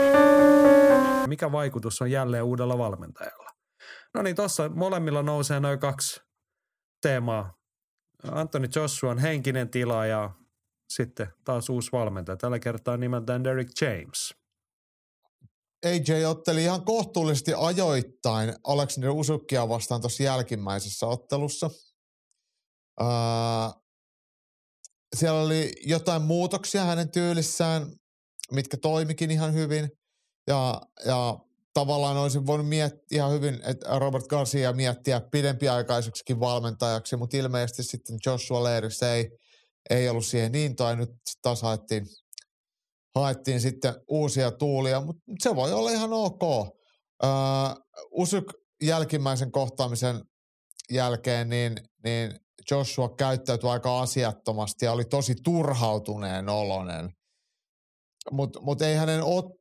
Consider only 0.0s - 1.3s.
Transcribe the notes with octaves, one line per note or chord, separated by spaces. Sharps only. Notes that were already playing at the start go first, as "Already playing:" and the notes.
Already playing: C#4
D4
D4
C#4
C4